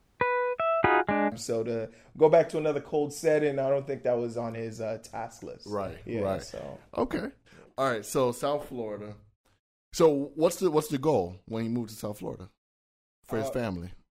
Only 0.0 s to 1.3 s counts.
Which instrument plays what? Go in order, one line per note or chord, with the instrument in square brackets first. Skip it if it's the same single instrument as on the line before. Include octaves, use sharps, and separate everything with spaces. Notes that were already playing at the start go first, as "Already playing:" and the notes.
[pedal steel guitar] B4
E5
D#4 F4 F#4 G#4 B5
G#3 D4